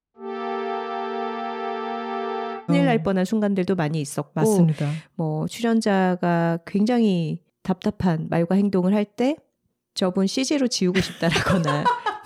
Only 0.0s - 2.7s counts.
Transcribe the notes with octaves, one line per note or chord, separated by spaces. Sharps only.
A#3 G4 A4